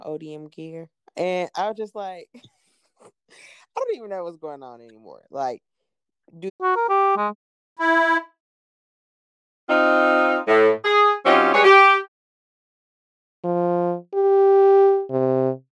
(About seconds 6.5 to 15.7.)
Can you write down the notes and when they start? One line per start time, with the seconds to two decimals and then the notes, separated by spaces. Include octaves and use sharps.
6.62 F#4
6.76 A#4
6.89 G4
7.17 G#3
7.79 E4
9.69 C4 D#4 F4
10.48 A2
10.84 G#4
11.25 F#3 C4 C#4 D#4 F4 G4
11.53 G3 G#3 G#4 B4 C#5
11.65 G4
13.45 F3
14.14 G4
15.11 C3